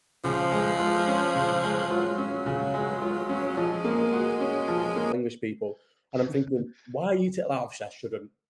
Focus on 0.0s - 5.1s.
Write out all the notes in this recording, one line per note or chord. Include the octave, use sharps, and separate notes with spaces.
C#3 F3
G#3
F4
C#4
C#3
G#3
F#3 F4
C#4
C#3
G#3
F4
C#4
F3 G#3
A#3
F#4
C#4
F3
A#3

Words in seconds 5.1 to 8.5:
English people, and I'm thinking, why are you taking that? Obviously, I shouldn't.